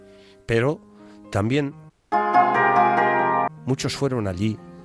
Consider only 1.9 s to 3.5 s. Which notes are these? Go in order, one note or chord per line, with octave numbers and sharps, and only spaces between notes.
G#3 F4 G#4
C3 F4 G#4
C3 G4 A#4
G#3 F4 G#4
G#3 G4 A#4
F3